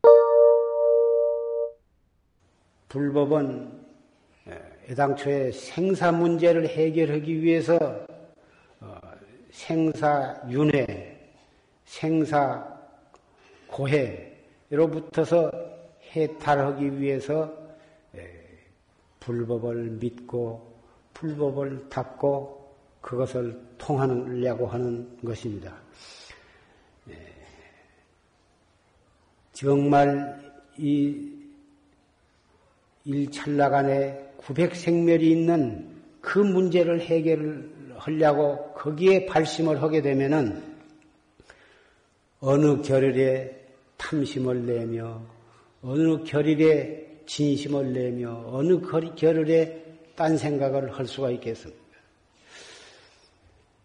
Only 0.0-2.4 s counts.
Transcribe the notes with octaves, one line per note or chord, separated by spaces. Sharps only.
A#4 D5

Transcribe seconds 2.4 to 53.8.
불법은 애당초에 생사 문제를 해결하기 위해서 어, 생사 윤회, 생사 고해로부터서 해탈하기 위해서 불법을 믿고 불법을 닦고 그것을 통하려고 하는 것입니다. 정말 이 일찰나간에 구백생멸이 있는 그 문제를 해결하려고 거기에 발심을 하게 되면은 어느 결을에 탐심을 내며 어느 결일에 진심을 내며 어느 결을에 딴 생각을 할 수가 있겠습니까?